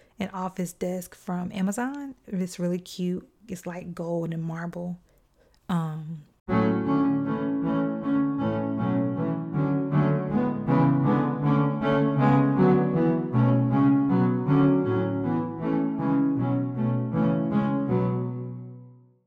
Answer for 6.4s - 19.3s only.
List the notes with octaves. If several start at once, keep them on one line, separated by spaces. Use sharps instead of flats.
A2 F#3 A3 C#4
D3 A3 C#4
E3 A3 C#4
E3 A3 C#4
D3 A3 C#4
A2 E3 A3 C#4
B2 F#3 A3 C#4
E3 A3 C#4
D3 F#3 C#4
D3 F#3 A3 C#4
A2 G#3 B3
C#3 E3 G#3 B3
D3 G#3 B3
D3 A3 C#4
D3 A3 C#4
C#3 G#3 B3
D3 F#3 B3
E3 B3
B2 A3 C#4
C#3 G#3 C#4
B2 F#3 B3
D3 F#3 C#4
A2 F#3 C#4
E3 B3
E3 A3 C#4
C#3 E3 G#3 C#4
B2 F#3 C#4
B2 A3 C#4
C#3 E3 A3 C#4
C#3 G#3 C#4
B2 F#3 B3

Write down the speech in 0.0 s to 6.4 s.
an office desk from Amazon. It's really cute. It's like gold and marble um,